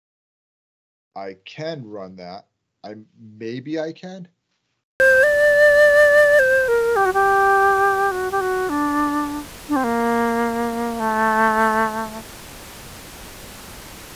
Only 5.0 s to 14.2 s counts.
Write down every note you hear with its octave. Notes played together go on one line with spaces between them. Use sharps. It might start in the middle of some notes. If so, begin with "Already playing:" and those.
Already playing: C5
D5
C5
A#4
G4
F#4
G4
F#4
G4
F#4
D4
D4
C4
A#3
A3